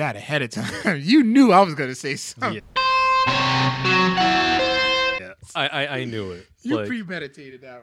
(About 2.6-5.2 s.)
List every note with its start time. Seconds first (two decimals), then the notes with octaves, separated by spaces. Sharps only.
2.77 C5
3.27 C3 C#5
3.85 F#3
4.17 E4 F#5
4.59 C5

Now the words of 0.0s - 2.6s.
that ahead of time. you knew I was gonna say something.